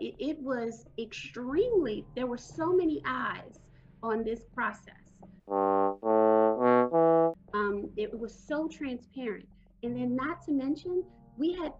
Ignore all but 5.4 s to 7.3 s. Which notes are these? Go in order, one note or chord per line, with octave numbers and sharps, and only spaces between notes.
G2
A2
B2
E3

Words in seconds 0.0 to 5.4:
it, it was extremely, there were so many eyes on this process.